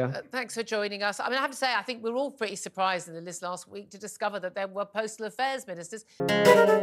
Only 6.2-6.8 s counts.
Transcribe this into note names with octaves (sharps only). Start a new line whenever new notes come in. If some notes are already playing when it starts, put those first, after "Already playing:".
Already playing: C#3 F3
G#3
G3 B4
A#4
A4